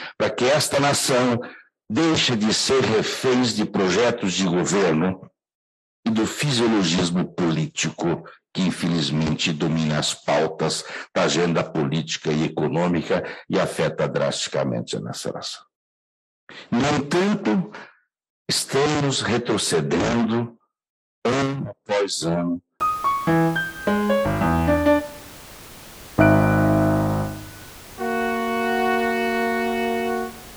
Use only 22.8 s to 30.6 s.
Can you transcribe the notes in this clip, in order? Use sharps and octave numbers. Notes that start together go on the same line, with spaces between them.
D#6
C#6
E3
G6
G#3
C#5
G#1
E2
D4
D4
G#1 D#4 E5 F#6 D7
A#3 F#4